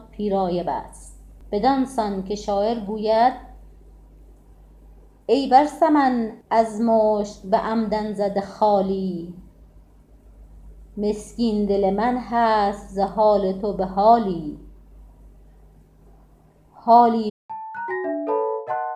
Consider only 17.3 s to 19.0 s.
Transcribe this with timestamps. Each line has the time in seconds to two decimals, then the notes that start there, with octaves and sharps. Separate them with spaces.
17.50 A5
17.75 A#5 F#6
17.88 F#4 G#5 A#6
18.04 D4 E5
18.27 A4 B4 C#5 F5 A5 B5
18.67 A#4 D#5 F#5 A5 C6 F#6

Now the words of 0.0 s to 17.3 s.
پیرایه بست. بدان سان که شاعر گوید ای بر سمن از مشک به عمدن زده خالی. مسکین دل من هست ز حال تو به حالی. حالی